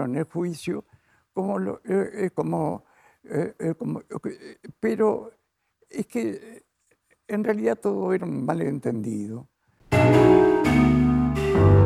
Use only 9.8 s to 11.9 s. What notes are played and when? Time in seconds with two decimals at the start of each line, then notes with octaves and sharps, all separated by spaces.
9.92 B1 D4 G#4
10.12 D#4 E4 F#4 G#4
10.64 D2 B3
11.35 G4
11.55 G1 E2